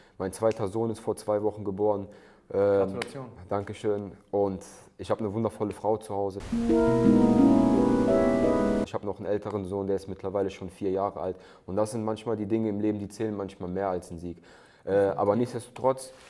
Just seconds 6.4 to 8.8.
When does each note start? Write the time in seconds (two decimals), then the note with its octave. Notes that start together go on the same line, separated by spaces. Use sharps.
6.52 A#3
6.69 E4 A#4
6.87 B2
7.04 G#3 B3 D#4
7.22 A#3
7.38 C#4 E4
7.56 B3
7.73 G4 B4
7.91 B3
8.08 E4 G4 C#5 E5
8.25 B3
8.43 D#4 G#4 B4 D#5
8.59 G#3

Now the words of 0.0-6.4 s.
Mein zweiter Sohn ist vor zwei Wochen geboren. Ähm, Gratulation. Dankeschön. Und ich habe eine wundervolle Frau zu Hause.